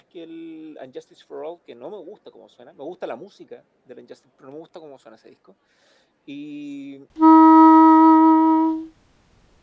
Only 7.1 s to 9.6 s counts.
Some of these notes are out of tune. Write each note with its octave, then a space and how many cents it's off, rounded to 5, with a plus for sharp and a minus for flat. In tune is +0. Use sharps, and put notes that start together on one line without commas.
D#4 +45